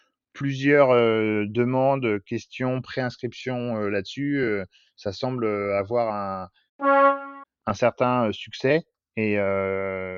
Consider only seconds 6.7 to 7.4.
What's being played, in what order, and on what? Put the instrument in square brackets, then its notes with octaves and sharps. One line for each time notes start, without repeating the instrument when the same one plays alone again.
[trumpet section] C#4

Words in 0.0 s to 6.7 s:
plusieurs demandes, questions, préinscriptions là-dessus. ça semble avoir un,